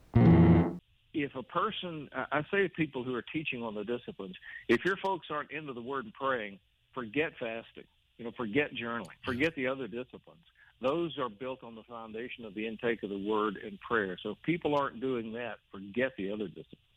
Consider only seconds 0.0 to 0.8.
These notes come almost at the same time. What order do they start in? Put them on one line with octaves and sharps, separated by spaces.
A#2 F3 E3 F2